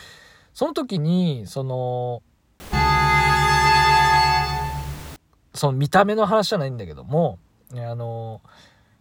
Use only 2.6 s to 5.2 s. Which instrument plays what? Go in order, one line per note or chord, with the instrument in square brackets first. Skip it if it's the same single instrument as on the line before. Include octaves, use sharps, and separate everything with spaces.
[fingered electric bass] C#2 D3 [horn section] F#4 G#5 A5 [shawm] G#4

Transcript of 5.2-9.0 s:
その見た目の話じゃないんだけども、あの、